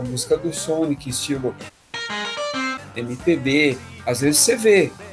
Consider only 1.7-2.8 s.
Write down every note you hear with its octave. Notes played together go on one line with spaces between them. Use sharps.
A#4
G#3
A#4
D5
C4